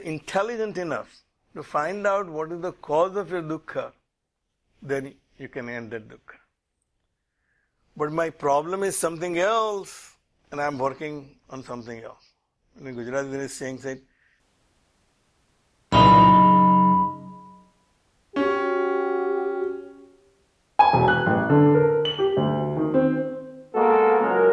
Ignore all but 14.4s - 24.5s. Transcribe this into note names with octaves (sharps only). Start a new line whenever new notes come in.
C2 F#2 A#2 C#3 E3 D#4 B5
C#4 F#4 G4
G#5
E1
F#6
A1
D3
A#4
F#7
G4
D2
D#3
C4
G#3 A#3 B3 F#4 A4
C#2 F#3 G#3 A#4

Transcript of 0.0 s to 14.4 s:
intelligent enough to find out what is the cause of your dukkha, then you can end that dukkha. But my problem is something else, and I'm working on something else. Gujarati, there is saying, say,